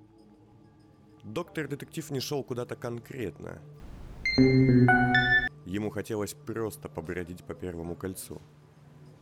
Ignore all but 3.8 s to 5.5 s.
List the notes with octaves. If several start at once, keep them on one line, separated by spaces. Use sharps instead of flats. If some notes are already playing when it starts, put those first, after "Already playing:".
C7
C3
B2
F#5
A6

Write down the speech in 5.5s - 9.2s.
ему хотелось просто побродить по Первому кольцу.